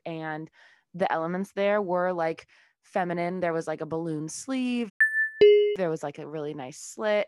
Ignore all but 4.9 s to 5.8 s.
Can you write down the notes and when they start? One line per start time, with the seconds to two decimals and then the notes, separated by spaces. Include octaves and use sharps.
5.00 A6
5.41 G#4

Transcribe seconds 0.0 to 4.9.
And the elements there were like feminine. There was like a balloon sleeve.